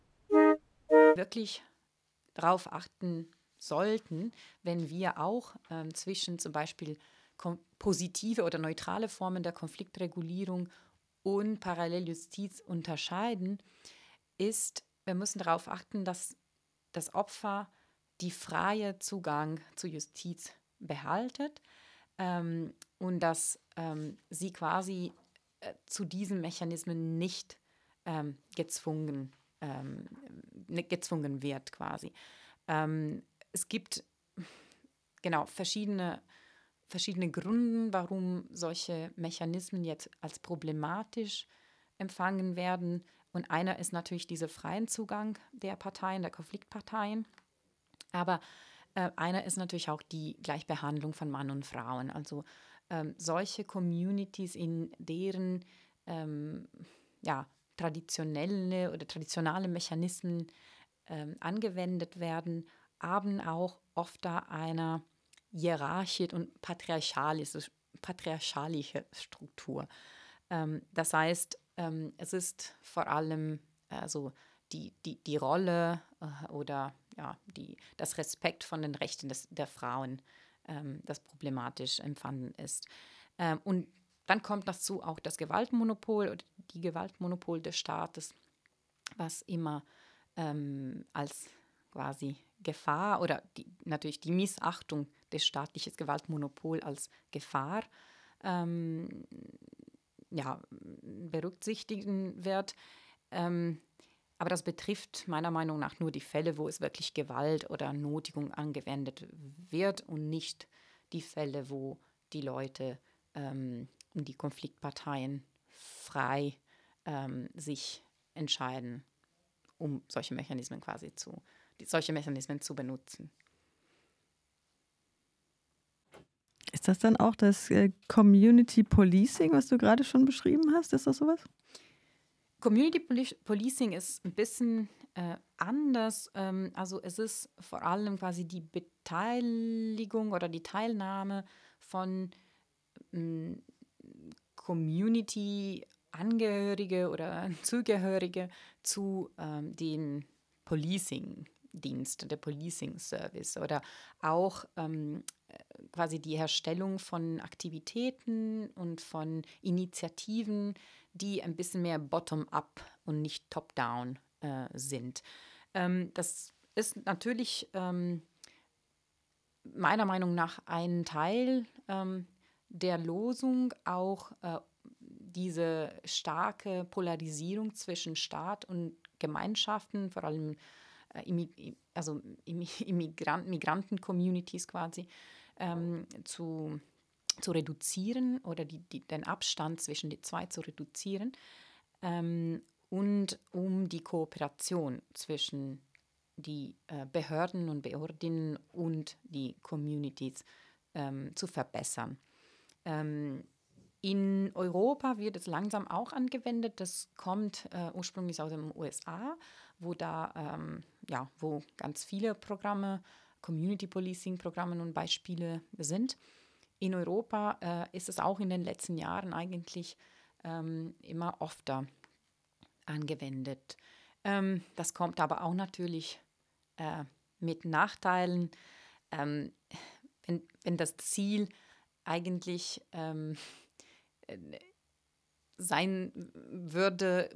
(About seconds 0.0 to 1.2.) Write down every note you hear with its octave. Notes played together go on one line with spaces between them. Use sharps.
D#4 G#4 D#5
D#4 A#4 D#5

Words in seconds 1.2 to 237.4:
wirklich darauf achten sollten, wenn wir auch ähm, zwischen zum Beispiel positive oder neutrale Formen der Konfliktregulierung und Paralleljustiz unterscheiden, ist, wir müssen darauf achten, dass das Opfer die freie Zugang zu Justiz behaltet ähm, und dass ähm, sie quasi äh, zu diesen Mechanismen nicht ähm, gezwungen, ähm, gezwungen wird quasi. Ähm, es gibt genau verschiedene, verschiedene Gründe, warum solche Mechanismen jetzt als problematisch empfangen werden. Und einer ist natürlich dieser freien Zugang der Parteien, der Konfliktparteien. Aber äh, einer ist natürlich auch die Gleichbehandlung von Mann und Frauen. Also ähm, solche Communities, in deren ähm, ja, traditionelle oder traditionelle Mechanismen ähm, angewendet werden, haben auch oft da eine hierarchische und patriarchalische, patriarchalische Struktur. Ähm, das heißt, ähm, es ist vor allem also die, die, die Rolle äh, oder ja, die, das Respekt von den Rechten des, der Frauen, ähm, das problematisch empfanden ist. Ähm, und dann kommt dazu auch das Gewaltmonopol oder die Gewaltmonopol des Staates, was immer ähm, als quasi Gefahr oder die, natürlich die Missachtung des staatlichen Gewaltmonopols als Gefahr ähm, ja, berücksichtigen wird. Ähm, aber das betrifft meiner Meinung nach nur die Fälle, wo es wirklich Gewalt oder Notigung angewendet wird und nicht die Fälle, wo die Leute ähm, die Konfliktparteien frei ähm, sich entscheiden, um solche Mechanismen quasi zu, solche Mechanismen zu benutzen. Ist das dann auch das äh, Community Policing, was du gerade schon beschrieben hast? Ist das sowas? Community Policing ist ein bisschen äh, anders. Ähm, also es ist vor allem quasi die Beteiligung oder die Teilnahme von ähm, Community-Angehörige oder Zugehörige zu ähm, den Policing-Dienst, der Policing-Service oder auch ähm, quasi die Herstellung von Aktivitäten und von Initiativen, die ein bisschen mehr bottom-up und nicht top-down äh, sind. Ähm, das ist natürlich ähm, meiner Meinung nach ein Teil ähm, der Losung, auch äh, diese starke Polarisierung zwischen Staat und Gemeinschaften, vor allem äh, also Immigranten, Migranten-Communities quasi, ähm, zu, zu reduzieren oder die, die, den Abstand zwischen den zwei zu reduzieren ähm, und um die Kooperation zwischen die äh, Behörden und Behördinnen und die Communities ähm, zu verbessern. Ähm, in Europa wird es langsam auch angewendet. Das kommt äh, ursprünglich aus den USA, wo da ähm, ja, wo ganz viele Programme Community Policing Programme und Beispiele sind. In Europa äh, ist es auch in den letzten Jahren eigentlich ähm, immer öfter angewendet. Ähm, das kommt aber auch natürlich äh, mit Nachteilen. Ähm, wenn, wenn das Ziel eigentlich ähm, äh, sein würde,